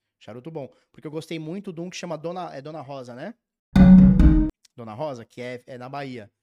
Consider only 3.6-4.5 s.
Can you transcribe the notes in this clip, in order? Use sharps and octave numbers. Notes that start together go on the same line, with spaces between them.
F#3
E3
D#4